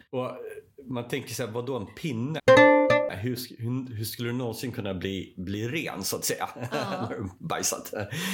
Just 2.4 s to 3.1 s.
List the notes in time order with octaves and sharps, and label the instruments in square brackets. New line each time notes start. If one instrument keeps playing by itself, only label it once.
[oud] C4
D4
D4